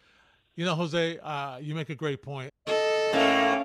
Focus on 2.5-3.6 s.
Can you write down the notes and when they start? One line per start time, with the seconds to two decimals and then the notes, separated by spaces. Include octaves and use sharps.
2.67 A4 D#5
3.13 A2 A3 A#3 C#4 F5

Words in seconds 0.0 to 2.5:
You know, Jose, uh, you make a great point.